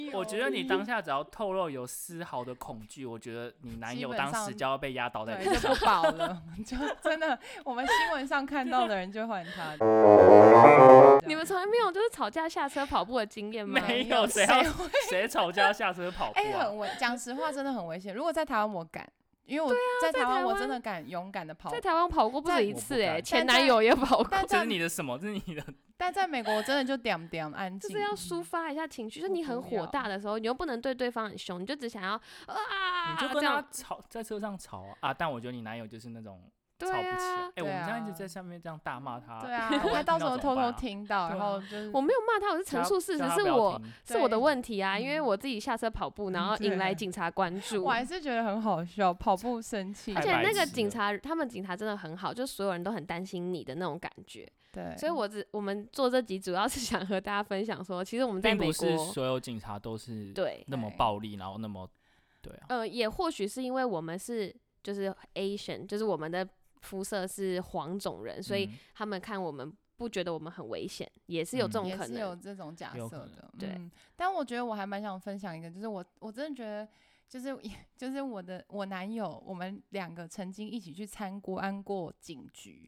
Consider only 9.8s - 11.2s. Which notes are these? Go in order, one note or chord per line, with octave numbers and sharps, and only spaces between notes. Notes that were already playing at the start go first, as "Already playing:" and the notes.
Already playing: A2
G#2
F#2
G#2
A2
A#2
D3
C3
C3
C#3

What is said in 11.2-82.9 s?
你们从来没有就是吵架下车跑步的经验吗？没有谁谁要谁吵架下车跑步哎、啊？很危，讲实话真的很危险。如果在台湾我敢，因为我在台湾我真的敢勇敢的跑在，台湾跑过不止一次哎、我不敢前男友也跑过，但这是在你的什么？这是你的但在美国我真的就点点安静，就是要抒发一下情绪。就你很火大的时候，你又不能对对方很凶，你就只想要啊，你就跟他这样吵，在车上吵啊啊！但我觉得你男友就是那种对吵不起来。啊哎、。我们这样一直在下面这样大骂他，对啊， 我他到时候偷偷听听到，然后就是我没有骂他，我是陈述事实，是我是我的问题啊，因为我自己下车跑步，然后引来警察关注我。还是觉得很好笑，跑步生气，而且那个警察，他们警察真的很好，就所有人都很担心你的那种感觉。对，所以我只我们做这集主要是想和大家分享说，其实我们在美并不是国，所有警察都是对，那么暴力，然后那么对啊。呃，也或许是因为我们是就是 Asian，就是我们的 肤色是黄种人，所以嗯他们看我们不觉得我们很危险，也是有这种可也是有能。这种假设的，对嗯。但我觉得我还蛮想分享一个，就是我我真的觉得，就是就是我的我男友，我们两个曾经一起去参观过警局。